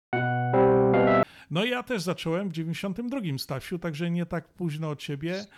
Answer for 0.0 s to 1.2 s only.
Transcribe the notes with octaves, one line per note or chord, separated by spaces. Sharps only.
B2 F#5
G3 C4
B2 F5
E5